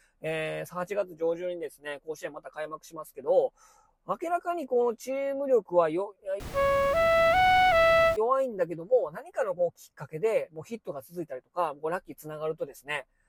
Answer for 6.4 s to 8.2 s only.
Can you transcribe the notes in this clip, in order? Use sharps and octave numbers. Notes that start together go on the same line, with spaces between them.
C#5
E5
F#5
E5